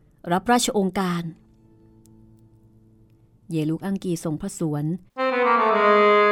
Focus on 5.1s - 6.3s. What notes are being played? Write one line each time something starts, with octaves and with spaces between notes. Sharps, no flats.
C4
B3
A#3
A3
G#3